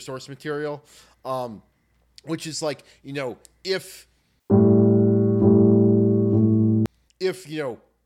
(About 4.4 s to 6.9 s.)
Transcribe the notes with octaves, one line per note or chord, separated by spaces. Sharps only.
A2 G3
A2 G3
A2 G3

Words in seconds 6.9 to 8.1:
if you know